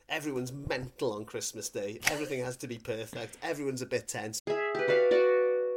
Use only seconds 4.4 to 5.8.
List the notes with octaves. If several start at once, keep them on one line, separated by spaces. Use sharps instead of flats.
G#4 E5
G4 B4
F#4 B4 D5 F5
F#4 D5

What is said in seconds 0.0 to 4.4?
Everyone's mental on Christmas Day. Everything has to be perfect. Everyone's a bit tense.